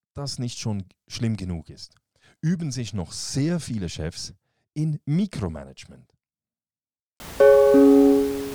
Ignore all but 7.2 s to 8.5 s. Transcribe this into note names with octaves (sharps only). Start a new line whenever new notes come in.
G#4 C#5
C#4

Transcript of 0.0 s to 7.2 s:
das nicht schon schlimm genug ist, üben sich noch sehr viele Chefs in Mikromanagement.